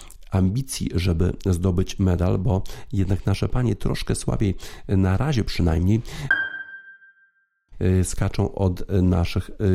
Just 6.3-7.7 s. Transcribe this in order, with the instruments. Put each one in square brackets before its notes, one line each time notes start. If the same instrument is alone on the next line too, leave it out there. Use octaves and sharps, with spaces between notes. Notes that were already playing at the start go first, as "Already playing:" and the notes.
[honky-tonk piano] G6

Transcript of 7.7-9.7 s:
skaczą od naszych,